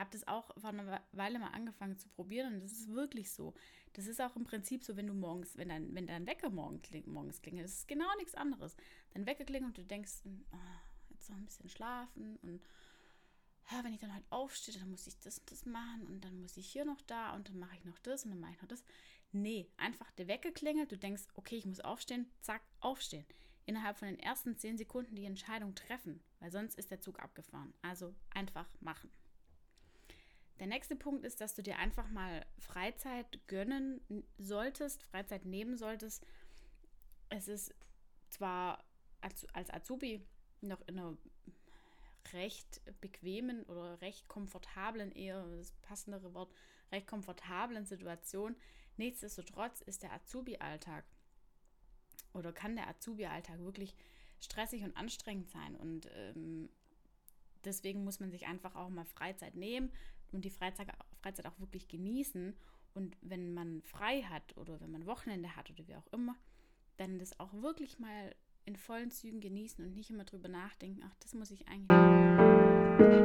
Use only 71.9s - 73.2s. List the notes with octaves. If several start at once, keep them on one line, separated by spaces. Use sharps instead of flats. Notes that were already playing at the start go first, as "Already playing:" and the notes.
Already playing: F3 G3
G3 A3
G#3 A#3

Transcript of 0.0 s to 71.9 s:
habe das auch vor einer Weile mal angefangen zu probieren und das ist wirklich so. Das ist auch im Prinzip so, wenn du morgens, wenn dein, wenn dein Wecker morgen kling, morgens klingelt, das ist genau nichts anderes. Dein Wecker klingelt und du denkst, oh, jetzt noch ein bisschen schlafen und wenn ich dann halt aufstehe, dann muss ich das und das machen und dann muss ich hier noch da und dann mache ich noch das und dann mache ich noch das. Nee, einfach der Wecker klingelt, du denkst, okay, ich muss aufstehen, zack, aufstehen. Innerhalb von den ersten zehn Sekunden die Entscheidung treffen, weil sonst ist der Zug abgefahren. Also einfach machen. Der nächste Punkt ist, dass du dir einfach mal Freizeit gönnen solltest, Freizeit nehmen solltest. Es ist zwar als, als Azubi noch in einer recht bequemen oder recht komfortablen, eher das passendere Wort, recht komfortablen Situation. Nichtsdestotrotz ist der Azubi-Alltag oder kann der Azubi-Alltag wirklich stressig und anstrengend sein. Und ähm, deswegen muss man sich einfach auch mal Freizeit nehmen und die Freizeit, Freizeit auch wirklich genießen. Und wenn man frei hat oder wenn man Wochenende hat oder wie auch immer, dann das auch wirklich mal in vollen Zügen genießen und nicht immer drüber nachdenken, ach, das muss ich eigentlich